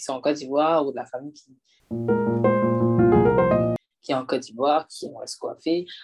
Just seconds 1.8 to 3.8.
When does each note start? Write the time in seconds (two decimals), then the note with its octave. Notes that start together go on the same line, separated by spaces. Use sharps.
1.91 A#2
2.08 G#3 A#4
2.27 A#2
2.44 G#3 C5
2.62 A#2
2.80 A#2
2.98 C2 F4
3.12 C2 G#4
3.25 A#4
3.33 F3 C5
3.51 A#2 D#5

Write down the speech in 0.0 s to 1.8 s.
sont en Côte d'Ivoire ou de la famille qui,